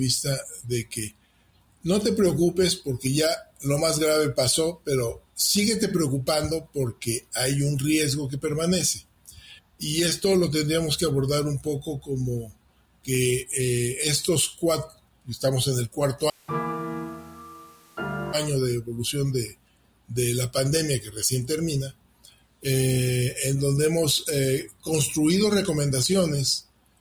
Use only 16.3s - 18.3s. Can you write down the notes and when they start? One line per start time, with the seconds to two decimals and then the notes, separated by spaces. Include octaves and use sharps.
16.48 E2 E3 A#3 E4 D6
17.97 D2 D3 G3 D4 F4 F6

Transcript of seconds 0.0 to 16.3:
vista de que no te preocupes porque ya lo más grave pasó, pero síguete preocupando porque hay un riesgo que permanece. Y esto lo tendríamos que abordar un poco como que eh, estos cuatro, estamos en el cuarto